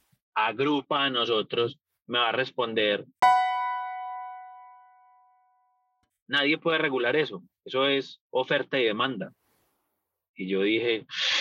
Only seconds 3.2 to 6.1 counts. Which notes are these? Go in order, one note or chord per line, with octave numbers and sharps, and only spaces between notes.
F#5 B5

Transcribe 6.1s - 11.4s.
nadie puede regular eso, eso es oferta y demanda. Y yo dije,